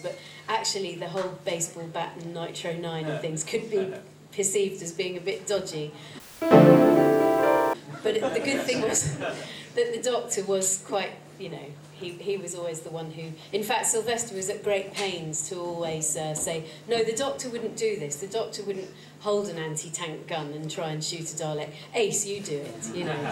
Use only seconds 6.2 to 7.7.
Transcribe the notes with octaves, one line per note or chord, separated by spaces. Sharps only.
E4
D3 F3 A3 C4 D4
E4
A4
E4 G4
E4
C5
A#4 D5